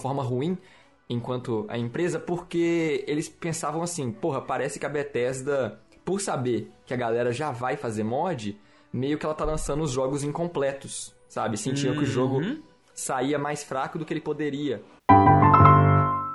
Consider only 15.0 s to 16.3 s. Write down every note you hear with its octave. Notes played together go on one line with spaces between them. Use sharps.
G2 G5 B5
G1 G5 B5
G1 A5 C6
C6 E6
G1
C6 E6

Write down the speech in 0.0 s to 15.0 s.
forma ruim enquanto a empresa, porque eles pensavam assim, porra, parece que a Bethesda, por saber que a galera já vai fazer mod, meio que ela tá lançando os jogos incompletos, sabe? Sentiam que o jogo saía mais fraco do que ele poderia.